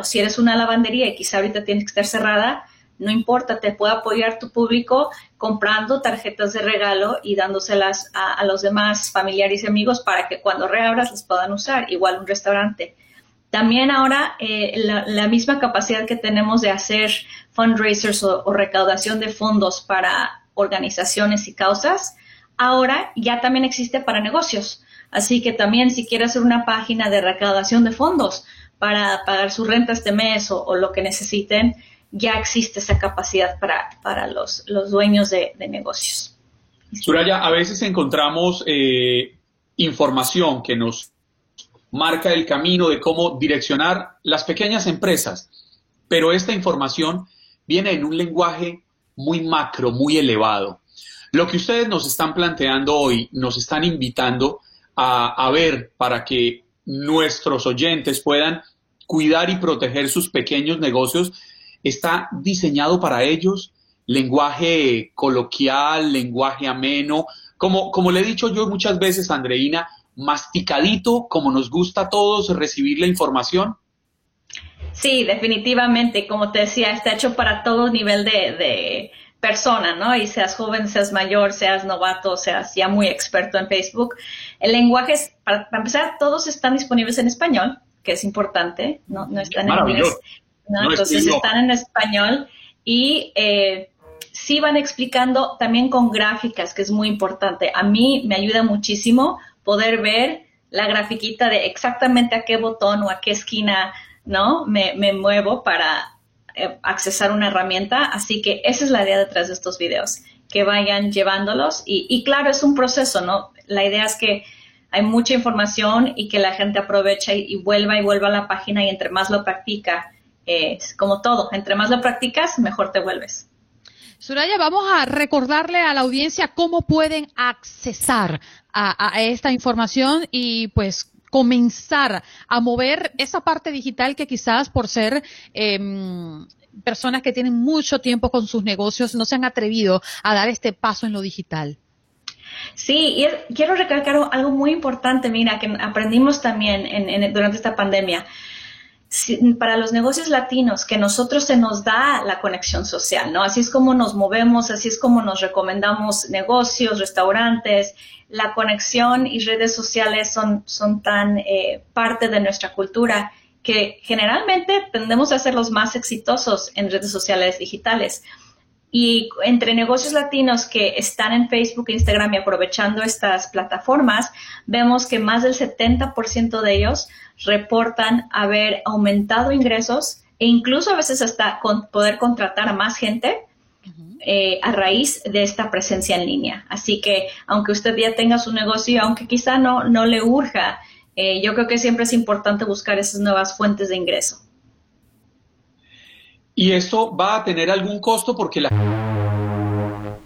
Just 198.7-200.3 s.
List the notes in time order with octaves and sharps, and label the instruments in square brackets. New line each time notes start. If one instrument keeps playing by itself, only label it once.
[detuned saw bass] G#2
A2
G#2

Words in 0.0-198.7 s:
Si eres una lavandería y quizá ahorita tiene que estar cerrada, no importa, te puede apoyar tu público comprando tarjetas de regalo y dándoselas a, los demás familiares y amigos para que cuando reabras las puedan usar, igual un restaurante. También ahora eh, la, misma capacidad que tenemos de hacer fundraisers o recaudación de fondos para organizaciones y causas, ahora ya también existe para negocios. Así que también si quiere hacer una página de recaudación de fondos para pagar su renta este mes o, lo que necesiten, ya existe esa capacidad para, para los, los dueños de, negocios. Suraya, a veces encontramos eh, información que nos marca el camino de cómo direccionar las pequeñas empresas, pero esta información viene en un lenguaje muy macro, muy elevado. Lo que ustedes nos están planteando hoy, nos están invitando a, ver para que nuestros oyentes puedan cuidar y proteger sus pequeños negocios, está diseñado para ellos, lenguaje coloquial, lenguaje ameno, como, como le he dicho yo muchas veces, Andreina, masticadito, como nos gusta a todos recibir la información. Sí, definitivamente, como te decía, está hecho para todo nivel de, persona, ¿no? Y seas joven, seas mayor, seas novato, seas ya muy experto en Facebook. El lenguaje, es, para, empezar, todos están disponibles en español, que es importante, no, no están en inglés. ¿no? Entonces están en español y eh, sí van explicando también con gráficas, que es muy importante. A mí me ayuda muchísimo poder ver la grafiquita de exactamente a qué botón o a qué esquina ¿no? Me, muevo para eh, accesar una herramienta. Así que esa es la idea detrás de estos videos, que vayan llevándolos. Y, claro, es un proceso, ¿no? La idea es que hay mucha información y que la gente aproveche y, vuelva y vuelva a la página y entre más lo practica, eh, como todo, entre más lo practicas, mejor te vuelves. Suraya, vamos a recordarle a la audiencia cómo pueden accesar a esta información y pues comenzar a mover esa parte digital que quizás por ser em, personas que tienen mucho tiempo con sus negocios no se han atrevido a dar este paso en lo digital? Sí, y quiero recalcar algo muy importante, mira, que aprendimos también durante esta pandemia. Para los negocios latinos, que nosotros se nos da la conexión social, ¿no? Así es como nos movemos, así es como nos recomendamos negocios, restaurantes, la conexión y redes sociales son, son tan eh, parte de nuestra cultura que generalmente tendemos a ser los más exitosos en redes sociales digitales. Y entre negocios latinos que están en Facebook e Instagram y aprovechando estas plataformas, vemos que más del 70% de ellos reportan haber aumentado ingresos e incluso a veces hasta poder contratar a más gente eh, a raíz de esta presencia en línea. Así que aunque usted ya tenga su negocio, aunque quizá no, no le urja, eh, yo creo que siempre es importante buscar esas nuevas fuentes de ingreso. Y esto va a tener algún costo porque la